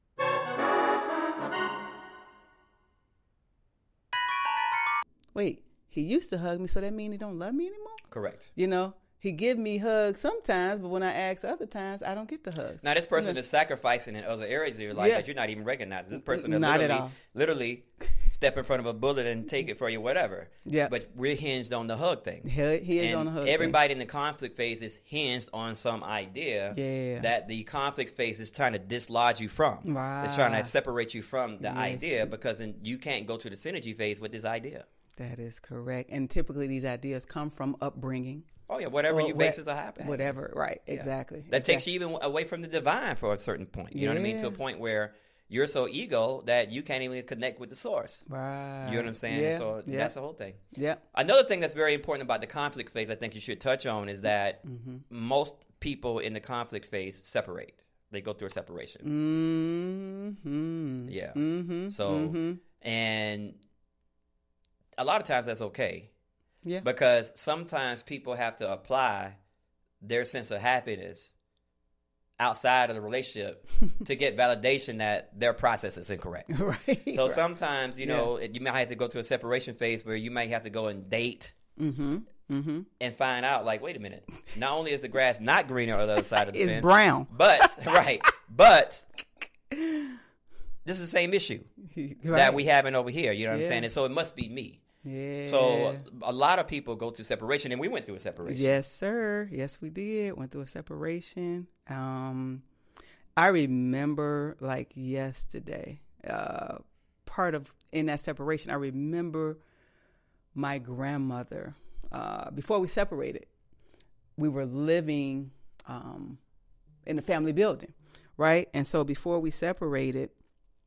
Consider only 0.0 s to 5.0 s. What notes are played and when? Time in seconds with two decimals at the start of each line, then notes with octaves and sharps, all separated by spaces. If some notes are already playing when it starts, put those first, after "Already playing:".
0.19 B2 D#3 C5 C#5 A5 C#6
0.46 B3 F#5
0.57 A#3 C#4 E4 F#4 G#4 D5
1.08 D#4 E4
1.39 C#3 F3 G#3 A3 D4
1.52 G#3 F#4 A#5 C6 F#6
4.13 B5 F#6 G#6 A#6 B6 D#7
4.29 C#6 A6 D7 D#7
4.45 A5 A#5 G6
4.57 B5 A6 B6 D#7
4.72 C6 F6 A6 C#7
4.87 D6